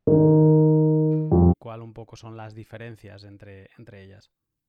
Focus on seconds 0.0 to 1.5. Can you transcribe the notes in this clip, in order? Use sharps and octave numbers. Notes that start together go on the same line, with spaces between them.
D#3
F2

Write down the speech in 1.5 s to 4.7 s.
cuál un poco son las diferencias entre, entre ellas.